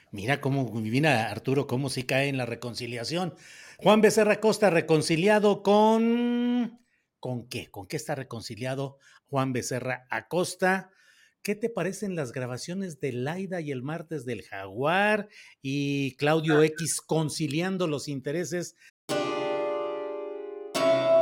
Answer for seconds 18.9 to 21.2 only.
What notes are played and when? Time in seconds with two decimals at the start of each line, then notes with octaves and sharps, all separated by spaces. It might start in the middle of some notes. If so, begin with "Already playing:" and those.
19.09 D4 F4 G4 G#4
20.75 C3 E3 C#4 E5 F5